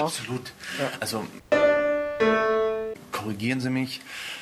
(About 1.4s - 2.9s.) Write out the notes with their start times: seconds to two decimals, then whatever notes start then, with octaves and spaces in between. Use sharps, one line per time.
1.52 D4
2.20 A3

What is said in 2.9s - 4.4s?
korrigieren Sie mich.